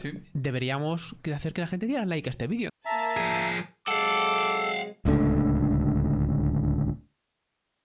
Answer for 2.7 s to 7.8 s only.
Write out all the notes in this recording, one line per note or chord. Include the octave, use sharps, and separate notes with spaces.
A#3 E5 A5 A#5
F3 G#4
C3 F#3 G#3 A4 F5 F#5 D6
D1 C#2 D3 A3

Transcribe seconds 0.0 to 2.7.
Sí. deberíamos hacer que la gente diera like a este vídeo,